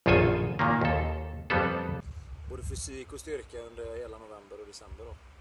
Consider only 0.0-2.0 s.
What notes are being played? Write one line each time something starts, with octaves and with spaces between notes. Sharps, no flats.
A#1 F#2 D#3 F4 A4 G#5
A#2 D#3 A#3
D#2 A4
F2 G3 B3 A4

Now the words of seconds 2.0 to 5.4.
både fysik och styrka under hela november och december. Då.